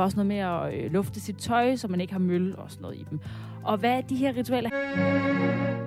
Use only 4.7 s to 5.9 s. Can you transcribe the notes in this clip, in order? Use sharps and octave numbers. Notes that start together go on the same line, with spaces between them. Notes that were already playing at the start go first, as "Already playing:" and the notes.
Already playing: C#4 C#5
G#2 D#3 F#3
A#2 F#3